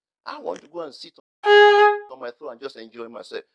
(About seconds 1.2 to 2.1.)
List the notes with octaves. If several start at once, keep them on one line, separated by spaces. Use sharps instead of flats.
G#4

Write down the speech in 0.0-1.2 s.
I want to go and sit